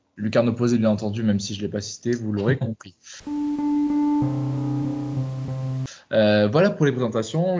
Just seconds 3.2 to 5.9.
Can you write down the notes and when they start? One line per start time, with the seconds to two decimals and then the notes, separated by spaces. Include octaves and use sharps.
3.27 D4
3.58 D4
3.90 D4
4.22 C3
4.53 D4
4.85 C3
5.16 C3
5.48 C3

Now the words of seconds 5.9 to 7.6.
Euh, voilà pour les présentations.